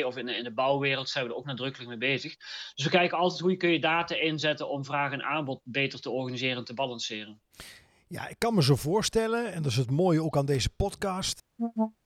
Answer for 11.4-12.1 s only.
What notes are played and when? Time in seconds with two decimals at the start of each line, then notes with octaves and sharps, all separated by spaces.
11.59 A#3
11.76 A3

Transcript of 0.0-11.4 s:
of in de, in de bouwwereld zijn we er ook nadrukkelijk mee bezig. Dus we kijken altijd hoe je kun je data inzetten om vraag en aanbod beter te organiseren en te balanceren. Ja, ik kan me zo voorstellen, en dat is het mooie ook aan deze podcast,